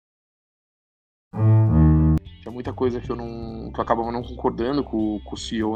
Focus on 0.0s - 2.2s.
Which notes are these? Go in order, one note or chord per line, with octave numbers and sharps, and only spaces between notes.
A2
D#2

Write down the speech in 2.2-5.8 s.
tinha muita coisa que eu não que eu acabava não concordando com, com o CEO